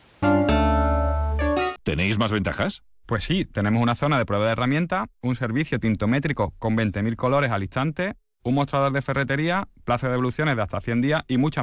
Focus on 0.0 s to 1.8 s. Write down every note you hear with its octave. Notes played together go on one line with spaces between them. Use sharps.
G2 C#4 D4 F4 F5
D2 A3
D4 C#5 D5
F#4 D#6 F6 B6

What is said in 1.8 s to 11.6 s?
¿Tenéis más ventajas? Pues sí, tenemos una zona de prueba de herramientas, un servicio tintométrico con 20.000 colores al instante, un mostrador de ferretería, plazo de devoluciones de hasta 100 días y muchas